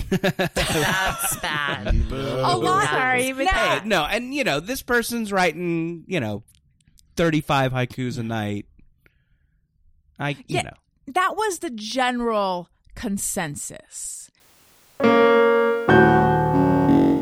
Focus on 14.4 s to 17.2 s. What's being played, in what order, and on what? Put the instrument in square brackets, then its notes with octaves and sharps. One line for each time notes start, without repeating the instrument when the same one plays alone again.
[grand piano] A#3 C#4
[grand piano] D#1 F#4 G6 [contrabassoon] A2
[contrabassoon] F#2
F#1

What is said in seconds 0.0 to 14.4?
That's bad. A lot. Sorry, but Hey, no, and you know, this person's writing, you know, 35 haikus a night. I, you Yeah. know. that was the general consensus.